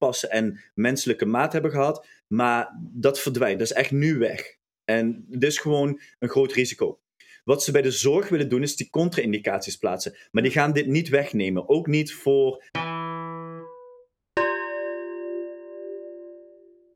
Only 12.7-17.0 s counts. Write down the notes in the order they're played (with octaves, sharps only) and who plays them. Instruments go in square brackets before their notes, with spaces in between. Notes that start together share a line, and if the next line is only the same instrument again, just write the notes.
[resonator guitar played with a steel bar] E3
[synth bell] F4 G4 D5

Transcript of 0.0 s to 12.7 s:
passen en menselijke maat hebben gehad. Maar dat verdwijnt. Dat is echt nu weg. En dit is gewoon een groot risico. Wat ze bij de zorg willen doen, is die contra-indicaties plaatsen. Maar die gaan dit niet wegnemen. Ook niet voor.